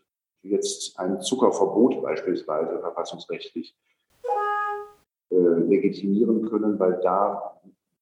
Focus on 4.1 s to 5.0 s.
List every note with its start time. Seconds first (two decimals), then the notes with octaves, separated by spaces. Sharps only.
4.24 B4
4.29 G#5
4.35 G#4